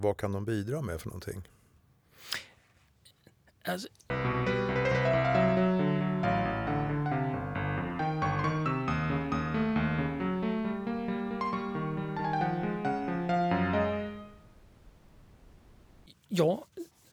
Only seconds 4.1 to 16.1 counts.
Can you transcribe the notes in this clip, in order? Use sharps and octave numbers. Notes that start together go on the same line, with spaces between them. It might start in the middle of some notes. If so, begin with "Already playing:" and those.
Already playing: C2 B4
B2
G3 B4
C2
B4
C5
C2 B4
E5
C2
F5
F#3 E5
F#3
D3
F#3
A1 F5
A1
D3 F#5
D3
F#5
C3 F5
G1
G1
F2
D#3 G5
G1 C#6
C6
D#3 C#6
C3 E6
D#2 D#6
C#3
D#2 D#6
A3
D#2
C#3
F#3
A3
G3
A#3
G3
A#3
C6
G3 C#6
D#3
G3
D#3 A5
G#5
G5
F3 F#5
G#3
C#3 F#5
F3
F3 F5
F#2
G#3 D#5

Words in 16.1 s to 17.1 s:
ja,